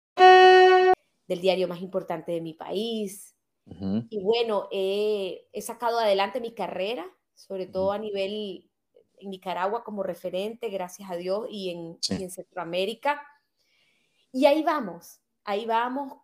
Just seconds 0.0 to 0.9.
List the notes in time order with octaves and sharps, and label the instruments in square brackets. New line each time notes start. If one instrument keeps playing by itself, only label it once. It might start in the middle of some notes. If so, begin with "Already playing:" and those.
[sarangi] F#4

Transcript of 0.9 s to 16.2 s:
del diario más importante de mi país. Y bueno, he sacado adelante mi carrera, sobre todo a nivel en Nicaragua como referente, gracias a Dios, y en, y en Centroamérica. Y ahí vamos, ahí vamos.